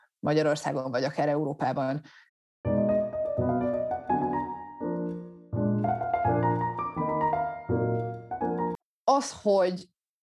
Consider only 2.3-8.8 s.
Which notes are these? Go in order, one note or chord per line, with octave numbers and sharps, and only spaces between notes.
B2 G#3 D#4 D5
D#5
D#5
D#5
D5
B2 F#3 B3 D#5
F5
D5
D#5
F#5
D3 F#3 B3 D4 G#5
G#5
A#5
F3 A#3 D4
A#2 G#3 D4
F5
F#5
F5
F5
A#2 F3 A#3 D4 G#5
A#5
A#5
D6
D#3 A#3 D#4 B5
B5
A#5
F5
A#2 F#3 A#3 D#4
F#5
F3 A#3 D4 G#5
A#5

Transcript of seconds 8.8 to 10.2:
Az, hogy